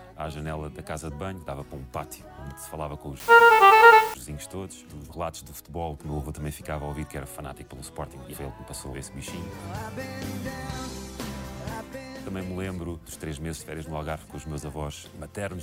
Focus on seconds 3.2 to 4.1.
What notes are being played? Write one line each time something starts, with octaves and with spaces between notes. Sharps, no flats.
A#4
A#4
A4
G4
A4
A#4
A4